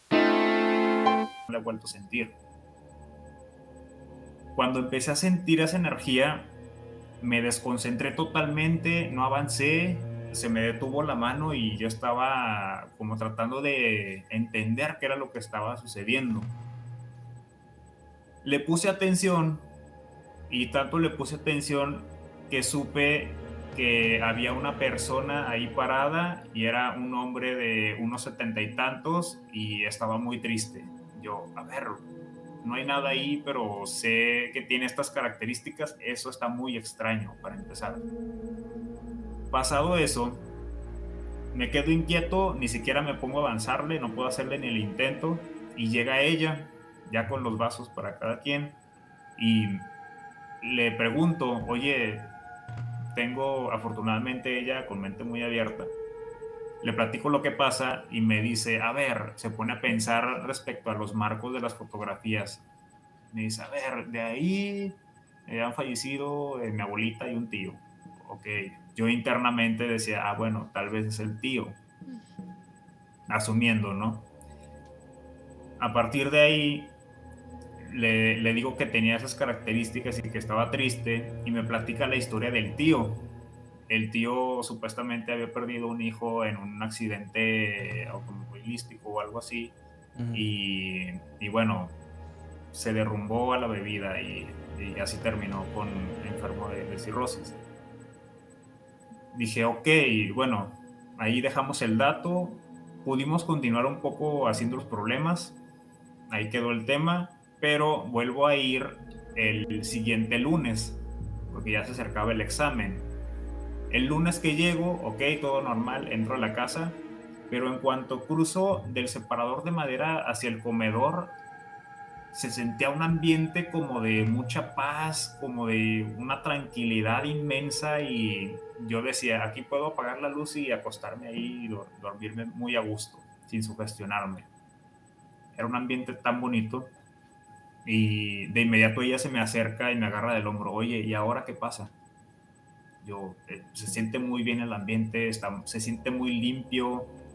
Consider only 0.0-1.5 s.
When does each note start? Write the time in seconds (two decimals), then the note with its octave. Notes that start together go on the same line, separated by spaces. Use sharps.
0.12 A3 C4 C#4 D#4 F4
1.06 G5 C6